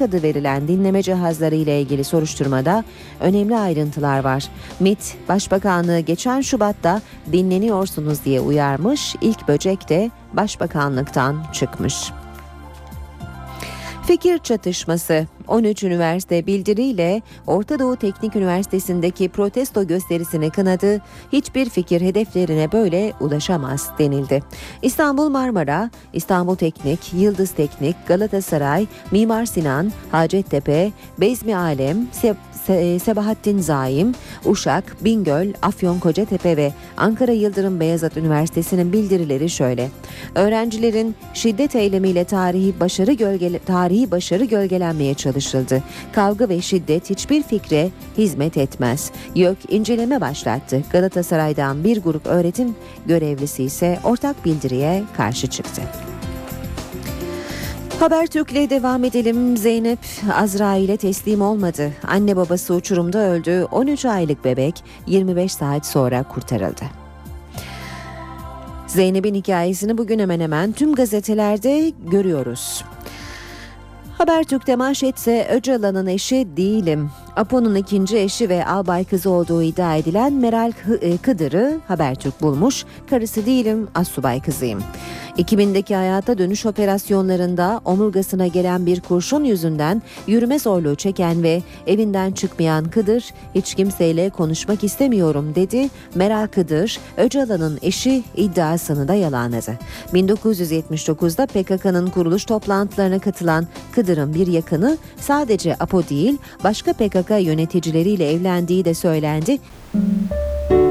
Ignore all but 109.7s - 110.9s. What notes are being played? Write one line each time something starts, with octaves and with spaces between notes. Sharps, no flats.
F#3 G#3
C#2 D5
D3 F#4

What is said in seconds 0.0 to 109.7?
adı verilen dinleme cihazları ile ilgili soruşturmada önemli ayrıntılar var. MIT, Başbakanlığı geçen Şubat'ta dinleniyorsunuz diye uyarmış. İlk böcek de Başbakanlıktan çıkmış. Fikir çatışması 13 üniversite bildiriyle Orta Doğu Teknik Üniversitesi'ndeki protesto gösterisini kınadı. Hiçbir fikir hedeflerine böyle ulaşamaz denildi. İstanbul Marmara, İstanbul Teknik, Yıldız Teknik, Galatasaray, Mimar Sinan, Hacettepe, Bezmi Alem, Se- Se- Sebahattin Zaim, Uşak, Bingöl, Afyon Kocatepe ve Ankara Yıldırım Beyazıt Üniversitesi'nin bildirileri şöyle. Öğrencilerin şiddet eylemiyle tarihi başarı gölgele tarihi başarı gölgelenmeye çalışıldı. Kavga ve şiddet hiçbir fikre hizmet etmez. YÖK inceleme başlattı. Galatasaray'dan bir grup öğretim görevlisi ise ortak bildiriye karşı çıktı. Habertürk'le devam edelim. Zeynep Azrail'e teslim olmadı. Anne babası uçurumda öldü. 13 aylık bebek 25 saat sonra kurtarıldı. Zeynep'in hikayesini bugün hemen hemen tüm gazetelerde görüyoruz. Habertürk'te manşetse Öcalan'ın eşi değilim. Apo'nun ikinci eşi ve albay kızı olduğu iddia edilen Meral e, Kıdır'ı Habertürk bulmuş. Karısı değilim, assubay kızıyım. 2000'deki hayata dönüş operasyonlarında omurgasına gelen bir kurşun yüzünden yürüme zorluğu çeken ve evinden çıkmayan Kıdır hiç kimseyle konuşmak istemiyorum dedi. Meral Kıdır, Öcalan'ın eşi iddiasını da yalanladı. 1979'da PKK'nın kuruluş toplantılarına katılan Kıdır'ın bir yakını sadece APO değil başka PKK yöneticileriyle evlendiği de söylendi.